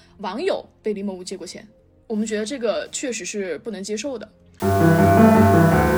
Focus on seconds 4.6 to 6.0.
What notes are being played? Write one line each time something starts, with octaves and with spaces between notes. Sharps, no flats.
G2
E3
G2
A3
G2
E3
D2